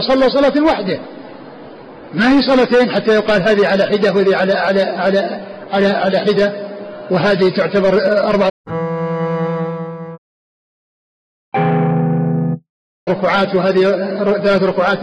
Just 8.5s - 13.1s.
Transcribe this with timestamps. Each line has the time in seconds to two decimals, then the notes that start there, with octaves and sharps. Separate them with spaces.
8.67 E3 F3
11.54 C#2 E3 B3 G#4 C5 G5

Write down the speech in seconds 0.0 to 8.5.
صلى صلاة وحده ما هي صلاتين حتى يقال هذه على حدة وهذه على على على على على حدة وهذه تعتبر أربع